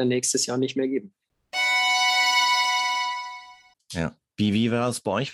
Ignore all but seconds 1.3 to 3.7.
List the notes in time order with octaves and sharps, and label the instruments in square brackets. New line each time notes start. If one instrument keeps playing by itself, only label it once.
[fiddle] F#5 B5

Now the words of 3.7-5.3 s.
Ja. Wie, wie war es bei euch?